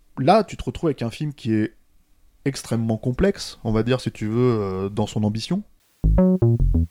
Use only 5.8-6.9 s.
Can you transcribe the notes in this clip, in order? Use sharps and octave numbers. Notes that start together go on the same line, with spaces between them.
G#1
F#3
A#2
F1
E2